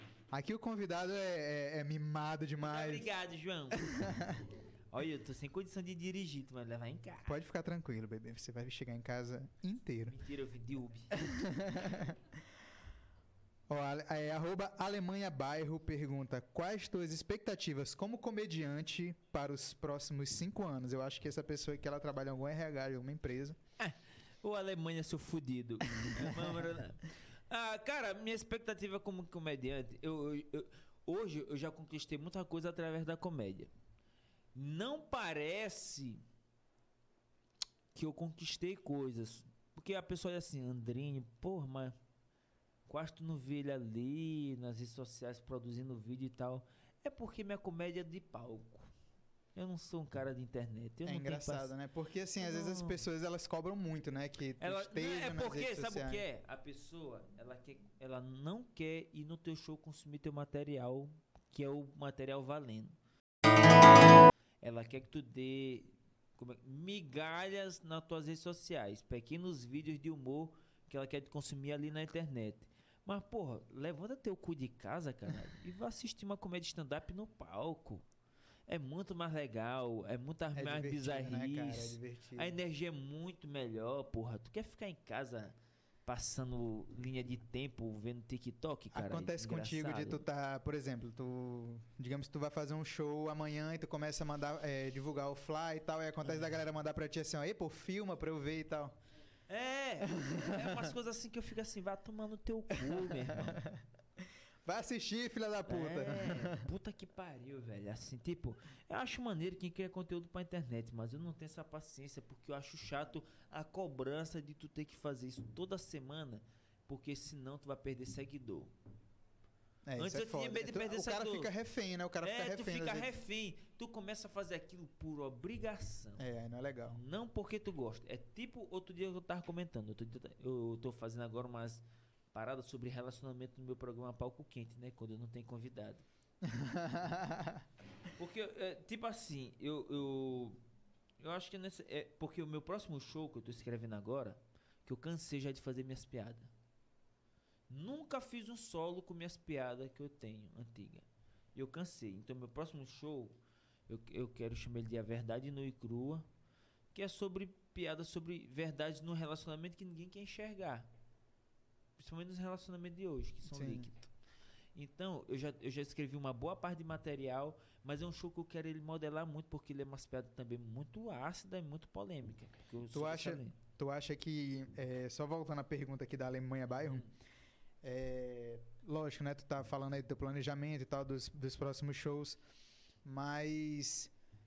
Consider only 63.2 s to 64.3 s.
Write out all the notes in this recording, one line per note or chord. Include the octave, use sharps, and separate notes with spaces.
A2 D#4
A3
E3
B3
A2 C#4
B3
E3
B3